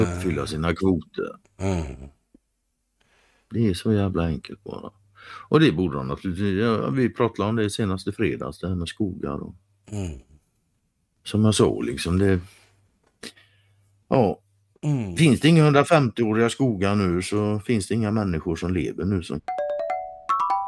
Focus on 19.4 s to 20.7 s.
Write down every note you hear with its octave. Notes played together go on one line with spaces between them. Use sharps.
F#5
D5
D5
E5
F#5
C#6 E6
B5 D6
G5 B5